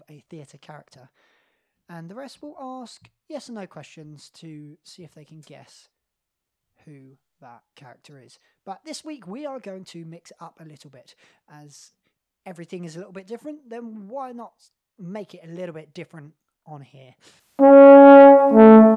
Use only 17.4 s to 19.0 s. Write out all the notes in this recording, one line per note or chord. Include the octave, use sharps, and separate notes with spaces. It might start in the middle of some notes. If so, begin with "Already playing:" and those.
C#4
A3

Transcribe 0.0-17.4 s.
a theatre character, and the rest will ask yes and no questions to see if they can guess who that character is. But this week we are going to mix it up a little bit as everything is a little bit different. Then why not make it a little bit different on here?